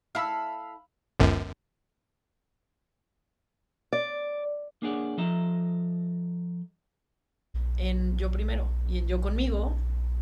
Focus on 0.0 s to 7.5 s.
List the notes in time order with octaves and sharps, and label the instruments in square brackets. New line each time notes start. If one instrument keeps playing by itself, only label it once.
[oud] E4 A4 [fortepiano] F5 B5 E6
[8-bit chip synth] G1 C#2 F#2
[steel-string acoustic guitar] D5
[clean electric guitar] A#3 D4 G#4 C#5 D5 F#5
F3 A4 D#5 E5 A#5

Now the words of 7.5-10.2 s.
en yo primero y en yo conmigo